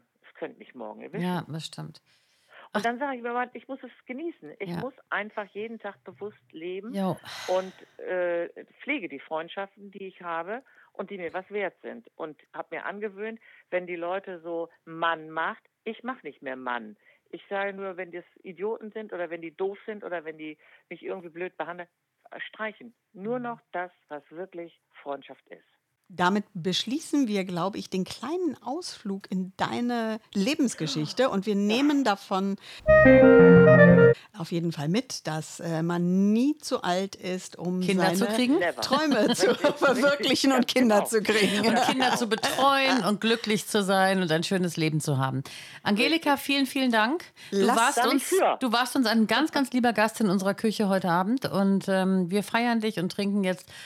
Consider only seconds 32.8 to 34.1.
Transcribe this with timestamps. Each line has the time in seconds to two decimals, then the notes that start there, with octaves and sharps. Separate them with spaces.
32.88 C2 D#5
33.05 C4 C5
33.22 C4 A#4
33.39 F3
33.56 C3
33.67 D#5
33.73 F3 D5
33.86 C3 C5
33.97 A#4